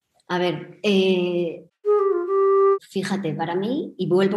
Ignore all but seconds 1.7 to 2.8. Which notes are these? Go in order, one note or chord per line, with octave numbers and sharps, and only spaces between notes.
G#4
G4
F4
G4